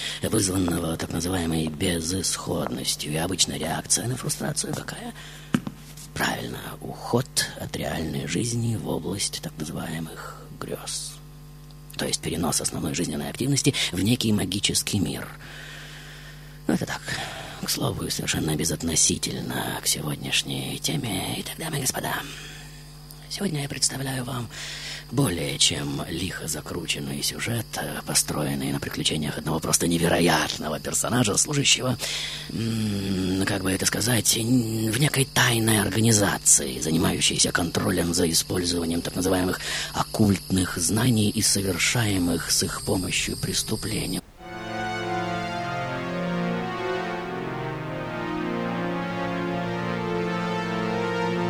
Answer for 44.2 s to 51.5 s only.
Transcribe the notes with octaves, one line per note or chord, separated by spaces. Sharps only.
A2 F3 F#5
A2 F3 F5
C3 F3 D#5
C#5
A#2 F3 A#4
F#4
A2 F3
C3 D#3
A#2 F3 D#4
D#4
A#2 F3 C4
C#4
A2 F3
F4
A#2 F3 A#4
A4
A2 F3 A4
A2 F3 A#4
A#2 F3 A4